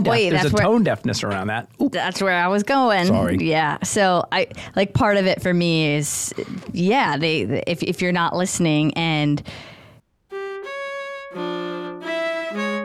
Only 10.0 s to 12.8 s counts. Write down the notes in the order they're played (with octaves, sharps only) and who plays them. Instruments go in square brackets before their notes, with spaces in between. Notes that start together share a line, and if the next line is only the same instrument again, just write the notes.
[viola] G4
C#5
F3 D4
E4 E5
G#3 C#5